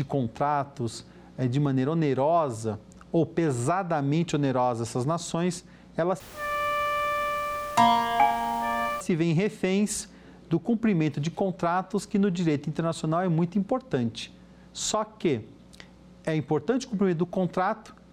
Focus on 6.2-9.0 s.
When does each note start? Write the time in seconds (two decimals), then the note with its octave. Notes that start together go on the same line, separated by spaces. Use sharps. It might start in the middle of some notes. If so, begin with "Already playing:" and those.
6.36 D5
7.77 A#3 B5
8.20 G#5
8.62 D5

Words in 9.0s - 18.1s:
se veem reféns do cumprimento de contratos que no direito internacional é muito importante. Só que é importante o cumprimento do contrato,